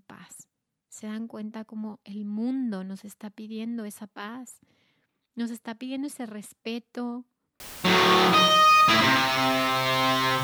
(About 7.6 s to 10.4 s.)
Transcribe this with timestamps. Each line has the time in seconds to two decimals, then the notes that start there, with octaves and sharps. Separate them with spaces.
7.84 A2 F#3
8.33 D#5
8.88 A2 E4
9.01 C3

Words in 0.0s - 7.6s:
paz. ¿Se dan cuenta cómo el mundo nos está pidiendo esa paz? Nos está pidiendo ese respeto,